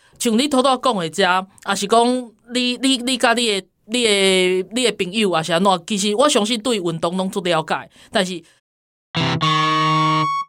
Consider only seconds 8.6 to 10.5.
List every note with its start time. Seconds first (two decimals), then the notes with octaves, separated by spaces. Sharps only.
9.17 C3 E3
9.42 D#3 C#6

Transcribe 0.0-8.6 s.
像你头头讲的遮，啊是讲你你你甲你的你的你的朋友啊是安怎？其实我相信对运动拢足了解，但是